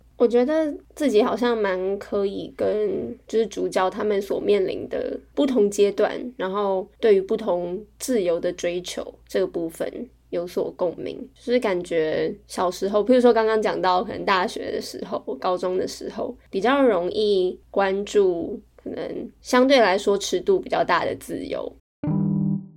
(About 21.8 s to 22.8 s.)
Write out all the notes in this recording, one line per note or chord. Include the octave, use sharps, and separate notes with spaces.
D#3 G3 D4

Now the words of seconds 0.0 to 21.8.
我觉得自己好像蛮可以跟就是主角他们所面临的不同阶段，然后对于不同自由的追求这个部分有所共鸣。就是感觉小时候，譬如说刚刚讲到可能大学的时候、高中的时候，比较容易关注可能相对来说尺度比较大的自由。